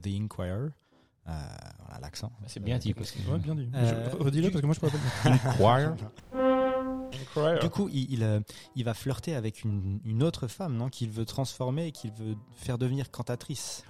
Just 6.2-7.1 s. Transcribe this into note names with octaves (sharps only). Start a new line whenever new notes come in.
C4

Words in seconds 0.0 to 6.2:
The Inquirer? Euh, Voilà l'accent. C'est bien dit parce que Ouais, bien dit. Euh, Redis-le parce que moi je peux pas